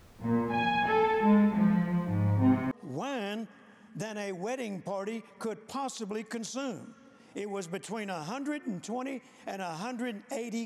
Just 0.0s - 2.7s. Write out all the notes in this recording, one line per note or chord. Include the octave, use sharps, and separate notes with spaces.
A#2
G#5
A4
G#3
F3
G#2
C3